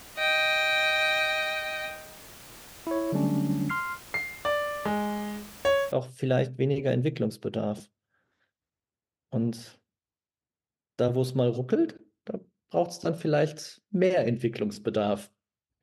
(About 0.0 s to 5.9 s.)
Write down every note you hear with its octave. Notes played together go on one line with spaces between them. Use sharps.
D#5 G5
E4 C#5
D3 F#3 G3 A3 C#4 D4
C6 F6 C7
C7
D5
G#3
C#5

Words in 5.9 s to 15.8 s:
auch vielleicht weniger Entwicklungsbedarf. Und da, wo es mal ruckelt, da braucht es dann vielleicht mehr Entwicklungsbedarf.